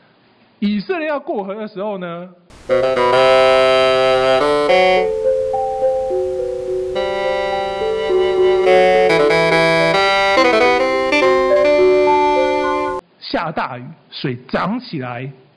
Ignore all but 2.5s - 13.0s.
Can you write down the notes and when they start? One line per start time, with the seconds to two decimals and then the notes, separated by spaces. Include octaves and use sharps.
2.69 B2 C5
2.82 C3
2.96 B2 B5
3.13 C3
3.27 C5
3.55 G5
3.83 G5
4.12 C5
4.40 D3 A5
4.68 F#3 C5
4.96 A4
5.25 C5
5.53 G5
5.82 C5
6.10 F#4
6.39 B4
6.68 F#4
6.95 G3 C5
7.24 C5
7.52 G5
7.81 A4
8.09 F#4
8.37 F#4
8.66 F#3 A4
8.95 A4
9.09 E3
9.19 D3 E4
9.29 E3
9.51 E3 G4
9.80 D5
9.94 G3
10.08 G4
10.36 C4 E4
10.44 B3
10.52 A3
10.60 B3 G4
10.79 C4
10.93 G4
11.12 D4
11.22 C4 F#4
11.50 C4 D5
11.64 D4
11.78 F#4
12.07 A5
12.36 C5
12.64 C6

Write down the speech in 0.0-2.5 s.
以色列要过河的时候呢，